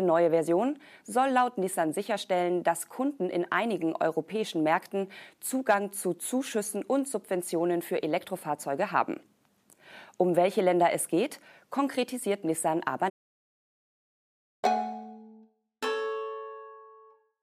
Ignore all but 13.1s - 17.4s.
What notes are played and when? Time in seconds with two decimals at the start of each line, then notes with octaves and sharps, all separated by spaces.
14.64 A3 F#5 G#5
15.82 A4 C#5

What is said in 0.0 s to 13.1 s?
neue Version soll laut Nissan sicherstellen, dass Kunden in einigen europäischen Märkten Zugang zu Zuschüssen und Subventionen für Elektrofahrzeuge haben. Um welche Länder es geht, konkretisiert Nissan aber